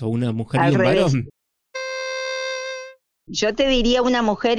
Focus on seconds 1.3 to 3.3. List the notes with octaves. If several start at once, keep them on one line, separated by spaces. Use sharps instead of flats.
C5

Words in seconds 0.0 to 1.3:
o una mujer y un varón.